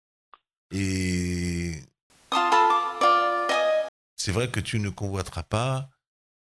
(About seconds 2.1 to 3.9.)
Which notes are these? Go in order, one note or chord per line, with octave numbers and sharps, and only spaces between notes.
F4 A5 C6 D#6
F4 A4 A5 B5
D6
F4 D5
D#5 G#5 D#6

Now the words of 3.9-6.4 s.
c'est vrai que tu ne convoiteras pas,